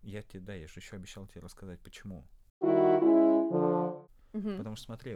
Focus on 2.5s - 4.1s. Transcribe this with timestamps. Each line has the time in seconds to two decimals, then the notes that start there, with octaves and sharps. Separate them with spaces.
2.62 D#3 G3 E4 F#4
3.01 G#3 C#4 E4
3.50 D3 F3